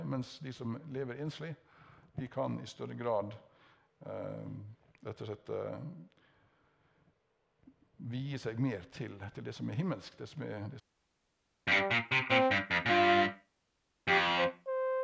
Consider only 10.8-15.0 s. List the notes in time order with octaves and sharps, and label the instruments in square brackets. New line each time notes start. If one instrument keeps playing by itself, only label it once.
[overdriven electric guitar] F2
[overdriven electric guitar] G2 [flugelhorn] G3
[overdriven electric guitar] A#2
C3
[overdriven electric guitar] A#2 [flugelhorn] C4
[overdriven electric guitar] G2
F2
A#2
[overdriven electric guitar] G2 [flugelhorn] F4
[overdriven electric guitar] F2 [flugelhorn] G4
[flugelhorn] C5
C5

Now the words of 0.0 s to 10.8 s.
mens de som lever enslig, de kan i større grad eh, rett og slett eh, vie seg mer til, til, det som er himmelsk, det som er, det